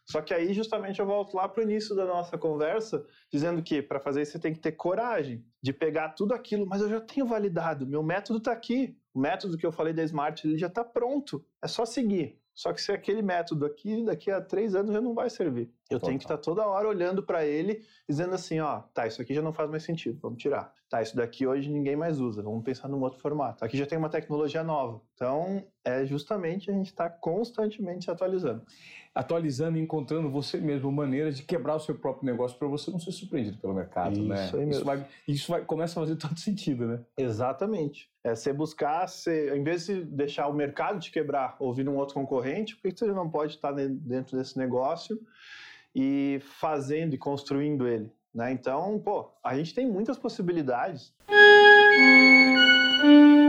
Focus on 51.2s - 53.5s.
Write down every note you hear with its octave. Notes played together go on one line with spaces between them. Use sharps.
G#4 G#6
C4 C#7
F#6
D4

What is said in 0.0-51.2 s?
Só que aí, justamente, eu volto lá para o início da nossa conversa, dizendo que para fazer isso você tem que ter coragem de pegar tudo aquilo, mas eu já tenho validado, meu método está aqui. O método que eu falei da Smart ele já está pronto, é só seguir. Só que se aquele método aqui, daqui a três anos já não vai servir. Eu Total. tenho que estar tá toda hora olhando para ele, dizendo assim, ó, tá, isso aqui já não faz mais sentido, vamos tirar. Tá, isso daqui hoje ninguém mais usa, vamos pensar num outro formato. Aqui já tem uma tecnologia nova. Então, é justamente a gente estar tá constantemente se atualizando. Atualizando e encontrando você mesmo maneiras de quebrar o seu próprio negócio para você não ser surpreendido pelo mercado, isso né? Aí mesmo. Isso vai, isso vai começa a fazer todo sentido, né? Exatamente. É você buscar, você, em vez de deixar o mercado te quebrar ouvindo um outro concorrente, por que você não pode estar dentro desse negócio e fazendo e construindo ele? Né? Então, pô, a gente tem muitas possibilidades.